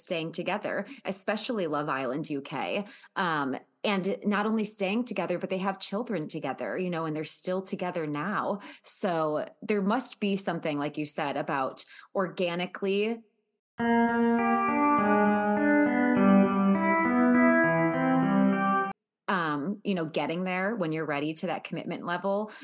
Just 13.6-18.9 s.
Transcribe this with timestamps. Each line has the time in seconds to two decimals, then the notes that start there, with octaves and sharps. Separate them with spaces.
13.80 A#3
14.09 A#3
14.39 G4
14.68 D4
14.98 G#3
15.27 G#3
15.57 D4
15.86 B3
16.17 G3
16.45 G3
16.75 E4
17.05 B3
17.35 E4
17.64 E3
17.94 C4
18.22 G3
18.53 G4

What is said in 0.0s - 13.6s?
staying together, especially Love Island UK. Um, and not only staying together, but they have children together, you know, and they're still together now. So there must be something, like you said, about organically